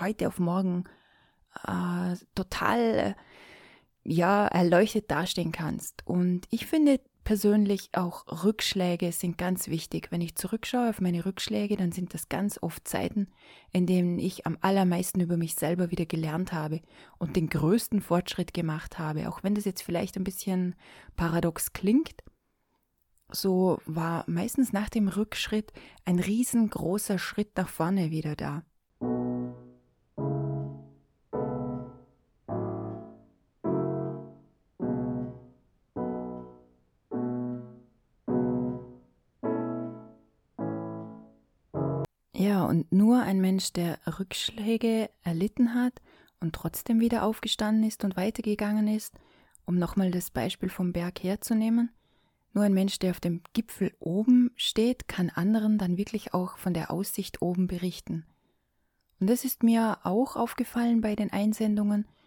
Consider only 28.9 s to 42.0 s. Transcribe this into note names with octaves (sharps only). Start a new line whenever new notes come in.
B1 B2 B3 F#4 A4
C#2 C#3 A3 E4
C#2 B2 B3 A4
A1 A2 F#3
F#2 C#3 F#3 A3 E4
C#2 B2 F#3
B1 B2 F#3 B3 A4
B2 A3 F#4 A4
C#2 B2 F#3 B3
B2 A3 C#4 E4 A4
A2 E3 C#4
F#1 F#2 C#3 E3 C#4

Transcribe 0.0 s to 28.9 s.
heute auf morgen äh, total äh, ja, erleuchtet dastehen kannst. Und ich finde persönlich auch Rückschläge sind ganz wichtig. Wenn ich zurückschaue auf meine Rückschläge, dann sind das ganz oft Zeiten, in denen ich am allermeisten über mich selber wieder gelernt habe und den größten Fortschritt gemacht habe. Auch wenn das jetzt vielleicht ein bisschen paradox klingt, so war meistens nach dem Rückschritt ein riesengroßer Schritt nach vorne wieder da.